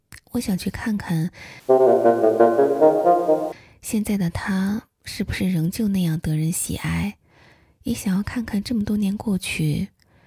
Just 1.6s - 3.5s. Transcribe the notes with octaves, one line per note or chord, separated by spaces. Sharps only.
C3
C3
A#2
A#2
A2
A#2
C#3
D#3
F3
D#3